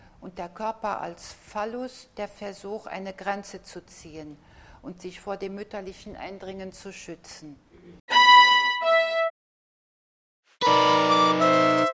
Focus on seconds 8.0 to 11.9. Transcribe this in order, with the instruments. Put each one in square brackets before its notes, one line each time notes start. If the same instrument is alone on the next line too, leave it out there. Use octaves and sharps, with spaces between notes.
[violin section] B5
E5
[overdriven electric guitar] D#4 B4 [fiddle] A#4 D5 [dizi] B5
[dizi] D6
[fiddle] C5 [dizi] E5